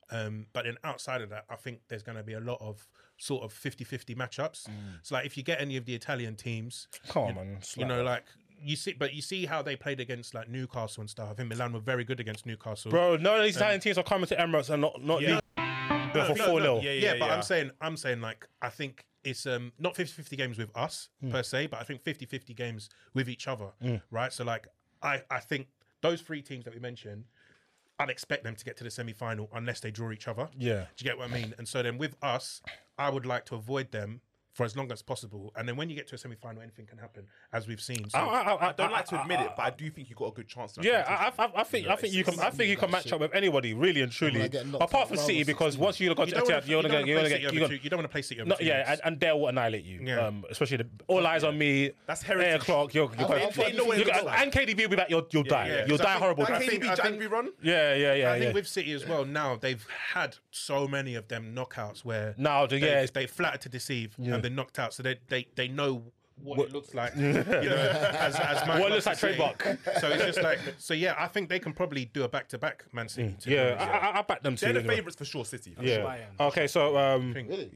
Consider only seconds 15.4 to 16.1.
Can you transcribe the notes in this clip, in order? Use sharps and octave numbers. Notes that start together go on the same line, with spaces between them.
C3 E4
D4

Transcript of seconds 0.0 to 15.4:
Um, but then outside of that, I think there's going to be a lot of sort of 50-50 matchups. So like if you get any of the Italian teams, Come on, you, man. you know, like you see, but you see how they played against like Newcastle and stuff. I think Milan were very good against Newcastle. Bro, none of these um, Italian teams are coming to Emirates and not, not leaving